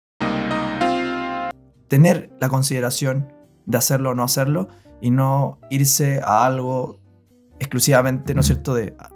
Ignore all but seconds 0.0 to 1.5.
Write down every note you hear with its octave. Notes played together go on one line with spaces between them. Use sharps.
C#2 C3 G3 A#3 D#4 D#5
D#4 D#5
C4 F4 F5